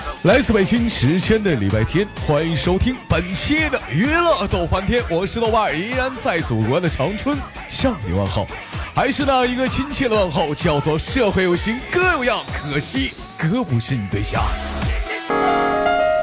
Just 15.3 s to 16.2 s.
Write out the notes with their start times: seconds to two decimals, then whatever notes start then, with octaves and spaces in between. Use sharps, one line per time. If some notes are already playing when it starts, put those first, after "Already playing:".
Already playing: D#3 F#3 A#3 C#4 G#4
15.42 F#5
15.47 F5
15.73 D#5
15.86 F5
15.99 D#5